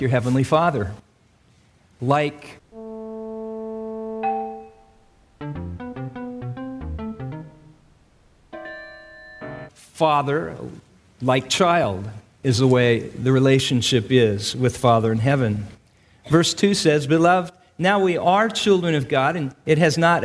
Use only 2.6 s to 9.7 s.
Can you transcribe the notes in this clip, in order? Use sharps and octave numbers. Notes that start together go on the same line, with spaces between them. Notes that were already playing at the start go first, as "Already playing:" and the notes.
A3
G5
D3
F2
B3
C3
B3
B2
C4
D#2
A3
C3
D#3
E4 D5 D#5 F#5 C6 G6
D5 G5 A6
C#2 B2 D3 D#5 E5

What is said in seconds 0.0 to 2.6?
your Heavenly Father. Like